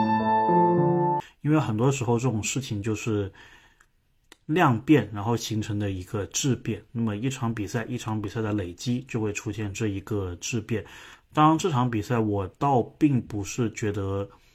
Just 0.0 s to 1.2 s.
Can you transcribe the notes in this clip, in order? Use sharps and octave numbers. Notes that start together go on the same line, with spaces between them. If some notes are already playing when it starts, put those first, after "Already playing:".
Already playing: A2 A5
A3
F3
D3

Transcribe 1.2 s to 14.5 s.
因为很多时候这种事情就是量变，然后形成的一个质变。那么一场比赛，一场比赛的累积就会出现这一个质变。当然，这场比赛我倒并不是觉得